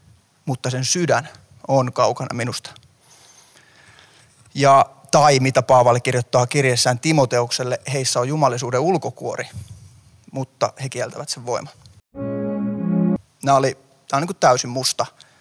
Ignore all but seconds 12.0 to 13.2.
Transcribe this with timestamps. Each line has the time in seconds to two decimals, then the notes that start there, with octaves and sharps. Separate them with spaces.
12.17 A#2 G#3 C#4
12.77 F3 G#3 C#4